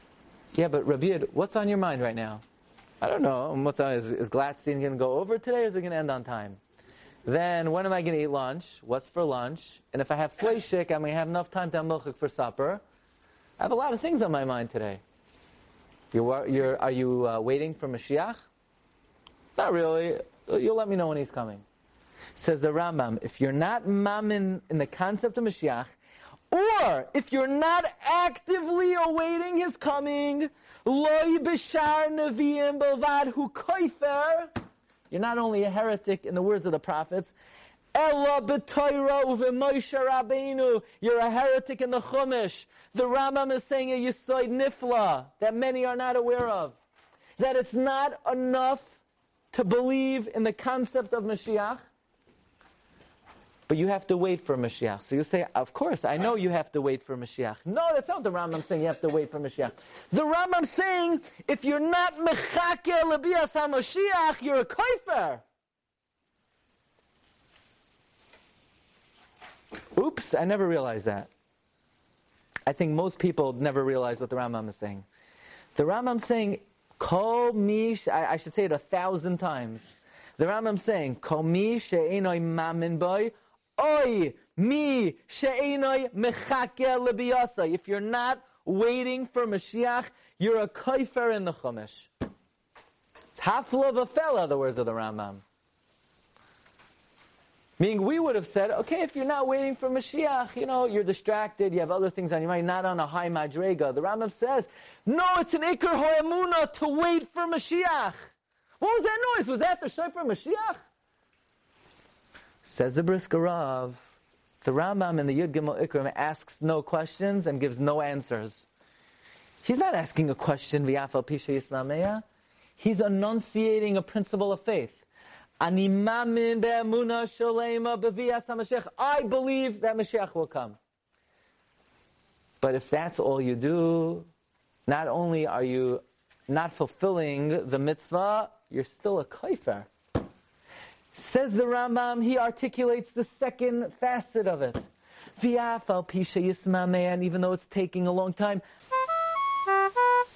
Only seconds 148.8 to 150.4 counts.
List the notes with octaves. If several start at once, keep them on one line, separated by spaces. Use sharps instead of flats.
C5
E5
C#6
G4
B4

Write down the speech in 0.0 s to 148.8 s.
Yeah, but Rabbi, what's on your mind right now? I don't know. What's on, is, is Gladstein going to go over today or is it going to end on time? Then when am I going to eat lunch? What's for lunch? And if I have fleishik, I'm going to have enough time to have milchik for supper. I have a lot of things on my mind today. You're, you're, are you uh, waiting for Mashiach? Not really. You'll let me know when he's coming. Says the Rambam, if you're not mamin in the concept of Mashiach, or if you're not actively awaiting his coming, loy b'shar nevi'im belvad hu koifer, you're not only a heretic in the words of the prophets. You're a heretic in the Chumash. The Rambam is saying a yisoid nifla that many are not aware of. That it's not enough to believe in the concept of Mashiach, but you have to wait for Mashiach. So you say, of course, I know you have to wait for Mashiach. No, that's not the Rambam saying you have to wait for Mashiach. The Rambam saying, if you're not mechake lebias HaMashiach, you're a kaifer. Oops, I never realized that. I think most people never realize what the Rambam is saying. The Rambam saying, Kol mish, I, I should say it a thousand times. The Rambam saying, Kol mi she'enoi mamin boy, oi mi she'enoi mechake lebiyasa. If you're not waiting for Mashiach, you're a kaifer in the Chumash. It's half of a fella, the words of the Rambam. Meaning we would have said, okay, if you're not waiting for Mashiach, you know, you're distracted, you have other things on your mind, not on a high madrega. The Rambam says, no, it's an ikr ho'emuna to wait for Mashiach. What was that noise? Was that the shofar Mashiach? Says the Brisker Rav, the Rambam in the Yud Gimel Ikrim asks no questions and gives no answers. He's not asking a question, v'yafal pisha yisnameya. He's enunciating a principle of faith. I believe that Mashiach will come. But if that's all you do, not only are you not fulfilling the mitzvah, you're still a kaifer. Says the Rambam, he articulates the second facet of it. And even though it's taking a long time,